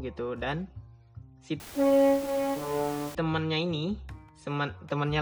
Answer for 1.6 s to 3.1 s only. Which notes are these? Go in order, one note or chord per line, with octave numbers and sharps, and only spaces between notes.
C#4
C#4
D3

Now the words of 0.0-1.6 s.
gitu. Dan si